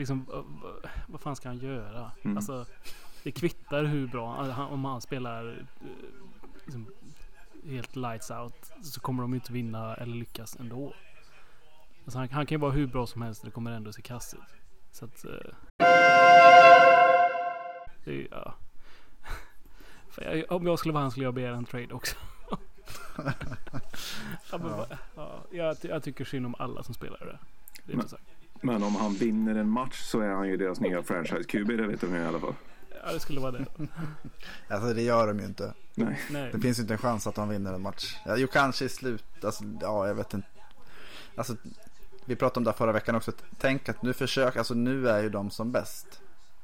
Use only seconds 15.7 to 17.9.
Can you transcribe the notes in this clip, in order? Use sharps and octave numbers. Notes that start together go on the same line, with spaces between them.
C5 F5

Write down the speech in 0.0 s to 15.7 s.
Liksom, vad fan ska han göra? Mm. Alltså, det kvittar hur bra. Alltså, om han spelar eh, liksom, helt lights out. Så kommer de inte vinna eller lyckas ändå. Alltså, han, han kan ju vara hur bra som helst. Det kommer ändå se kass ut. Så att eh,